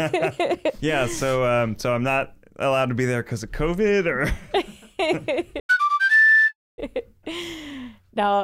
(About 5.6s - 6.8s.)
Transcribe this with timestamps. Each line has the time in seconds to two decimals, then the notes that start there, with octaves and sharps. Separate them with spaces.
5.69 F#6
5.79 D6
5.89 D6
6.00 G6
6.10 A6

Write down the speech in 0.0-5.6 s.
Yeah. yeah. So, um, so I'm not allowed to be there because of COVID, or